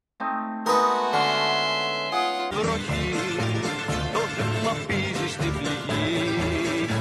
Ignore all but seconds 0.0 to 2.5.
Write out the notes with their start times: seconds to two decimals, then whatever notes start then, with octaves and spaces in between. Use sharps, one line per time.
0.20 A3 C4 D#4
0.66 G#3 A3 B3 D#4 F#4 A#4 B4
1.13 D3 C#4 E5 C6
2.12 F4 G#4 F#5